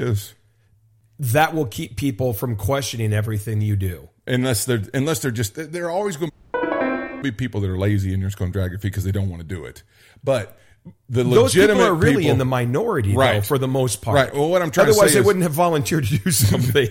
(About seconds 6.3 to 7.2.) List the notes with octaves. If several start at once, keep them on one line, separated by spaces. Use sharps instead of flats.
B4
E4
C#5
C4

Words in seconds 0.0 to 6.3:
is. That will keep people from questioning everything you do. Unless they're unless they're just there are always going